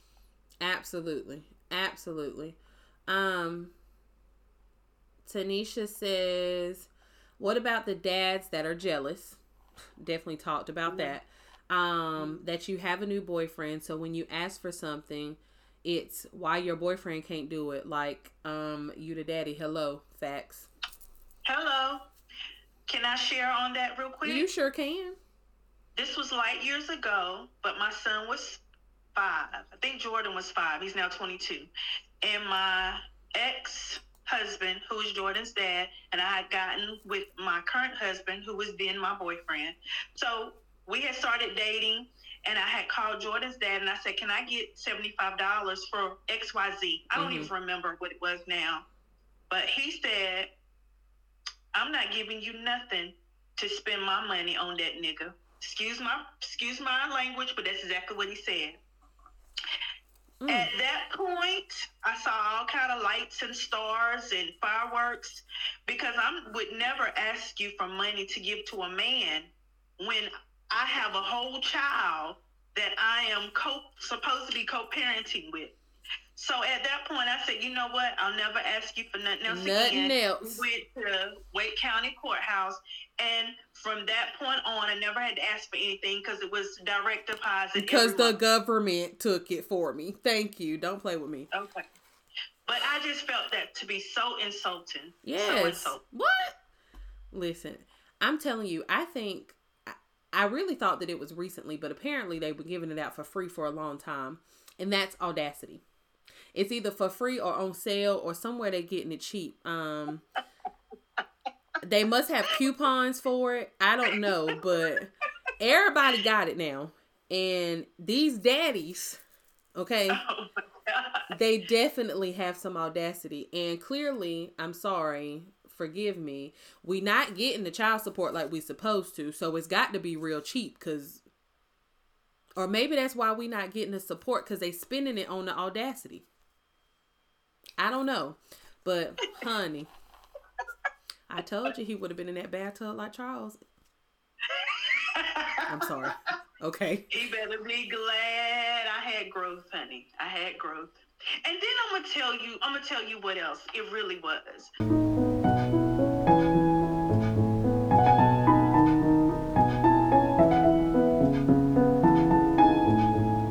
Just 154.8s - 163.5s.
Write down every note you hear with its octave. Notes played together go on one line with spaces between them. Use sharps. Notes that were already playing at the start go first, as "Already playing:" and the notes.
Already playing: A2 D#4
D#4
B3
B2 F#5
E4
C#4
E3 G#5
E3
E4
A2
A2
B3
B2 G#5
F#5
G#5
B2 A5
D#4 B5
D#3 A5
D#3
D#4
B2 G#5
E4 A5
C#4 G#5
E3 E5
F#5
E4 E5
B3
C#3
C#3
B3
E3 A5
E3 A5
D#4 G#5
A2
A2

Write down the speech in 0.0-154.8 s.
Absolutely. Absolutely. Um Tanisha says, "What about the dads that are jealous?" Definitely talked about mm-hmm. that. Um that you have a new boyfriend, so when you ask for something, it's why your boyfriend can't do it like um you the daddy. Hello, facts. Hello. Can I share on that real quick? You sure can. This was light years ago, but my son was five. I think Jordan was five. He's now 22. And my ex husband, who was Jordan's dad, and I had gotten with my current husband, who was then my boyfriend. So we had started dating, and I had called Jordan's dad and I said, Can I get $75 for XYZ? I don't mm-hmm. even remember what it was now. But he said, I'm not giving you nothing to spend my money on that nigga. Excuse my excuse my language, but that's exactly what he said. Mm. At that point, I saw all kind of lights and stars and fireworks because I would never ask you for money to give to a man when I have a whole child that I am co- supposed to be co-parenting with. So at that point, I said, you know what? I'll never ask you for nothing else nothing again. else. We went to Wake County Courthouse, and from that point on, I never had to ask for anything because it was direct deposit. Because the month. government took it for me. Thank you. Don't play with me. Okay. But I just felt that to be so insulting. Yes. So insulting. What? Listen, I'm telling you, I think I really thought that it was recently, but apparently they were giving it out for free for a long time, and that's audacity. It's either for free or on sale or somewhere they're getting it cheap. Um, they must have coupons for it. I don't know, but everybody got it now. And these daddies, okay, oh they definitely have some audacity. And clearly, I'm sorry, forgive me, we not getting the child support like we supposed to. So it's got to be real cheap because or maybe that's why we not getting the support because they spending it on the audacity. I don't know. But honey, I told you he would have been in that bathtub like Charles. I'm sorry. Okay. He better be glad I had growth, honey. I had growth. And then I'm gonna tell you, I'm gonna tell you what else it really was.